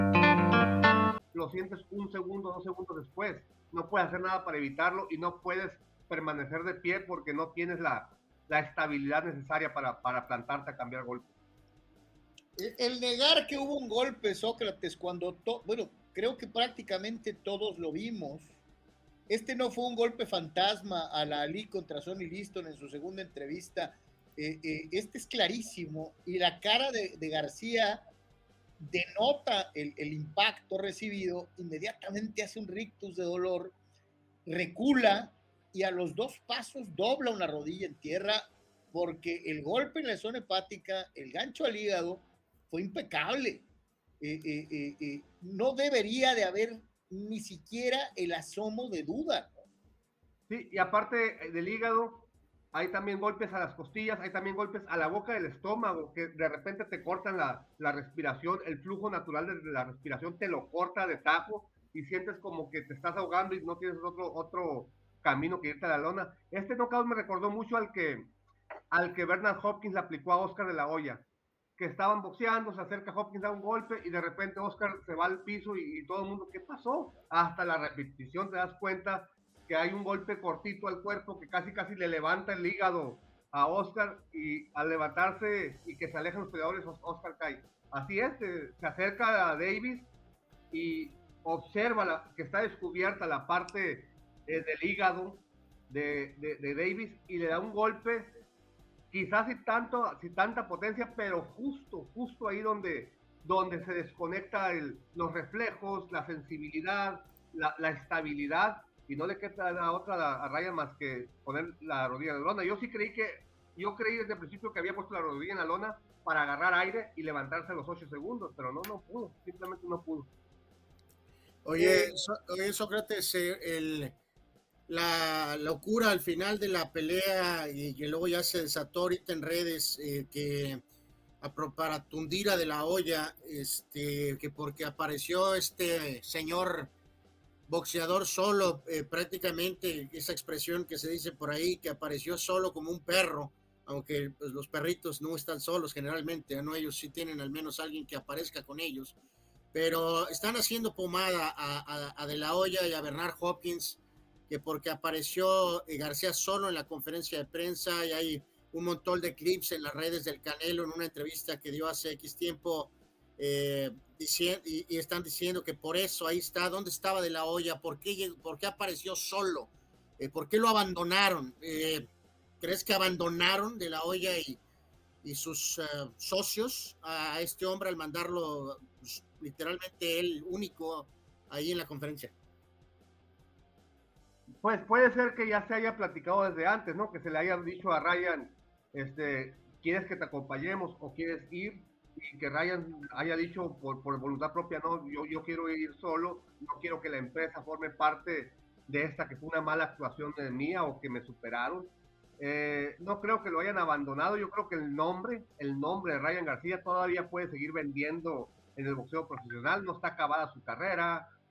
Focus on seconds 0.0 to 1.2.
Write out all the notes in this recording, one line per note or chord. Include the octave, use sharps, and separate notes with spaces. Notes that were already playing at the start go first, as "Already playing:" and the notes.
Already playing: G2
F3
D4
G2
A#3
G2
A3 D4